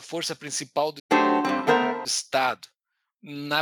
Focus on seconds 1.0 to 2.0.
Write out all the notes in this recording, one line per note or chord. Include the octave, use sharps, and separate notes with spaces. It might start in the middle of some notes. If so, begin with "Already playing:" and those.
F#3 A3 D4 G4 C5
G2 G3 C4
A3 B3 A#4 C5 E5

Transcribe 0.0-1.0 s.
a força principal do